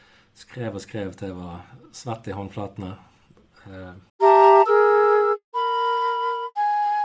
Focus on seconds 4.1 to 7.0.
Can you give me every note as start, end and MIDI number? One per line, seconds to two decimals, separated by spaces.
4.21 4.61 67
4.21 4.61 76
4.21 4.61 81
4.21 4.61 82
4.66 5.31 68
4.66 5.31 70
4.66 5.31 88
5.54 6.45 70
5.54 6.45 83
6.56 7.01 80